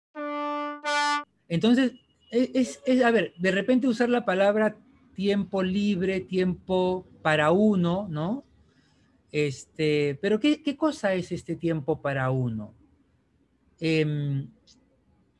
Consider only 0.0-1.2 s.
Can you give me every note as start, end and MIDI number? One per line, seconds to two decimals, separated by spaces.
0.15 0.75 62
0.84 1.16 62